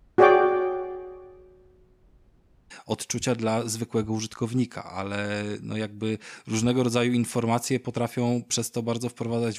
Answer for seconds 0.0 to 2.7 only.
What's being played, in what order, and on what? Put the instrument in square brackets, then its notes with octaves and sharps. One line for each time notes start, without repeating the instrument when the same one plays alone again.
[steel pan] F#4 G#4 C#5 D5 G5 D6